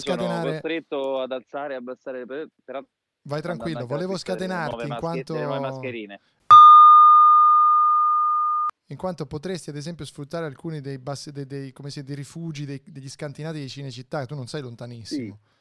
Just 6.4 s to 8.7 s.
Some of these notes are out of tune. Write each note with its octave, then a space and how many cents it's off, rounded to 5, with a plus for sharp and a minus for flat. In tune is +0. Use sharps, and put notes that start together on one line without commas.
D#6 -40